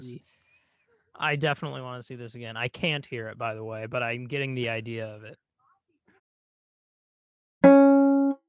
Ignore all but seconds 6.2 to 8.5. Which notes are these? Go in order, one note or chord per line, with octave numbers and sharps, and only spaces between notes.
C#4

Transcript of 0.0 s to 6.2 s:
see- i definitely want to see this again. I can't hear it by the way but i'm getting the idea of it.